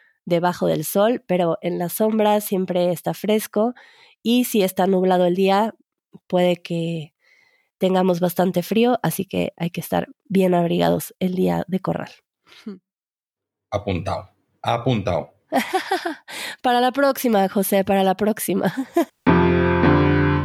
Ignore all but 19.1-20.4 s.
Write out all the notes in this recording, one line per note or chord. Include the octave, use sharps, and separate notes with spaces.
F2 C3 F3
F2 D3 G3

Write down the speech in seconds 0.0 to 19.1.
debajo del sol, pero en la sombra siempre está fresco y si está nublado el día, puede que tengamos bastante frío, así que hay que estar bien abrigados el día de corral. Apuntado, apuntado. para la próxima, José, para la próxima.